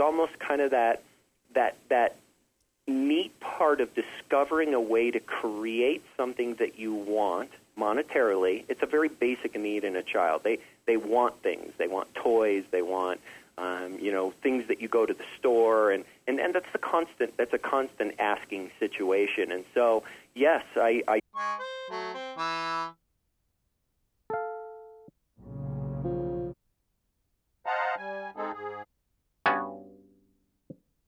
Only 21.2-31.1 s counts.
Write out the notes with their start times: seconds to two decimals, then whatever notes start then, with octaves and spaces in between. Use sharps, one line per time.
21.36 G#3 C#6
21.59 C5
21.90 F#3 A3
22.14 C4
22.38 E3 E6
24.30 A4 F5
25.40 B1 A#2 C#3
26.04 F3
27.66 C5 D#5 F5 F#5 A5 A#5
27.98 G3 G#5
28.37 G#3 C4 D#4 G#4 A4
28.53 G#2 G#4
29.46 G2 B3 C#4 F#4 G#5 A5